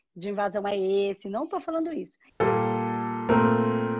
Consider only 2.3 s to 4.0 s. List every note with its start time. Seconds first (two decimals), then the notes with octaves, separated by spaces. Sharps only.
2.40 A#2 G3 A#3 A4
3.29 A#2 A3 C4 A#4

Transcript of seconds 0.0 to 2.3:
de invasão é esse, não estou falando isso.